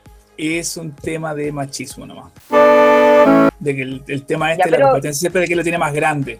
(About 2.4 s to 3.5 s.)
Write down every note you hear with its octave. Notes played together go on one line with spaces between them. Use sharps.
B3 D4 A4 D5
E3 A3 C#4